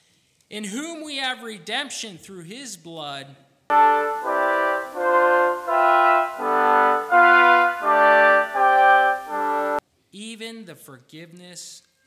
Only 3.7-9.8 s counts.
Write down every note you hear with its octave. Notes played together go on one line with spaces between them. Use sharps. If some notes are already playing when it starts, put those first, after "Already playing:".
Already playing: G3 D4 A4
C4 E4 G4 B4 D5
D4 F4 C5
F4 B4 E5 G5
G3 B3 D4 A4
B3 F4 B4 F5
A3 D4 G4 D5
C4 G4 D5 G5
G3 D4 A4